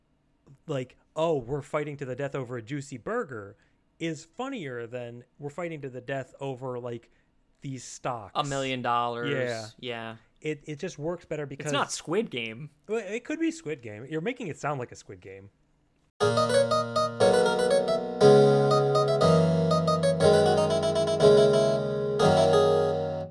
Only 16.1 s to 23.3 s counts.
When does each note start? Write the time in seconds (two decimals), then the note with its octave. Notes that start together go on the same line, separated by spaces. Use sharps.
16.21 A#2 A#3 G#4
16.37 D#5
16.50 B4
16.54 C#5
16.71 D#5
16.96 D#5
17.20 B1 B2 A#3 C#5
17.34 B4
17.46 A#4
17.59 B4
17.71 C#5
17.88 E5
18.21 C#2 C#3 G#3 B3
18.71 D#5
18.95 D#5
19.08 E5
19.21 F#2 E3 A#3 D#5
19.71 D#5
19.88 D#5
20.03 C#5
20.20 F#2 D#3 G#3 C#5
20.33 B4
20.46 F#4
20.58 D#4
20.70 E4
20.83 E4
20.96 E4
21.07 E4
21.20 D#2 C#3 G#3 E4
21.37 E4
21.54 E4
22.20 F#2 D#3 F#3 A#3 G#4
22.37 E4
22.53 G#4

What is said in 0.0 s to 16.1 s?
like oh we're fighting to the death over a juicy burger is funnier than we're fighting to the death over like these stocks a million dollars Yeah. yeah it, it just works better because it's not squid game Well, it could be squid game you're making it sound like a squid game